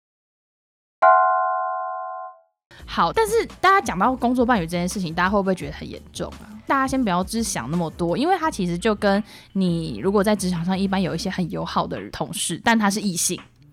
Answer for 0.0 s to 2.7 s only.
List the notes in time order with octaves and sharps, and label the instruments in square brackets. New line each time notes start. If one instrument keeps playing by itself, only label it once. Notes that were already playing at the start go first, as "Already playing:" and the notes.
[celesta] E5 F#5 G#5 C6 F6 F#6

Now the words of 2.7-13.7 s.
好，但是大家讲到工作伴侣这件事情，大家会不会觉得很严重啊？大家先不要只想那么多，因为他其实就跟你如果在职场上一般有一些很友好的同事，但他是异性，